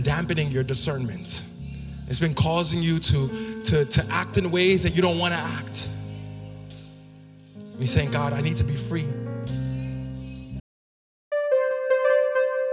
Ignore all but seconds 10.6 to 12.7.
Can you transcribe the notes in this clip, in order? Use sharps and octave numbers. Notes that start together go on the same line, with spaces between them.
D5
C5
C5
C5
D5
C5
C5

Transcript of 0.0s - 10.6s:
dampening your discernment, it's been causing you to, to, to act in ways that you don't wanna act. And he's saying, God, I need to be free.